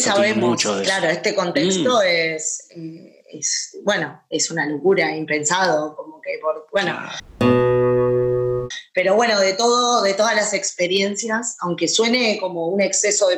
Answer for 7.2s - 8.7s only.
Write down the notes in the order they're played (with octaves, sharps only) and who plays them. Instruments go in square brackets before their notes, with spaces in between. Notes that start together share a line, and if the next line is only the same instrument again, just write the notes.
[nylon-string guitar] B2